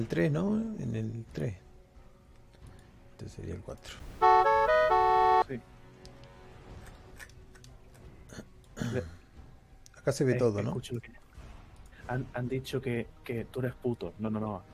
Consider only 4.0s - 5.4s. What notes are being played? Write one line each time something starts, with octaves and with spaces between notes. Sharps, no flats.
F#4 A4
A4 C#5
B4 D#5
F#4 A4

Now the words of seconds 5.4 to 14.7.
Sí. Acá se ve eh, todo, ¿no? que- Han, han dicho que, que tú eres puto. No, no, no,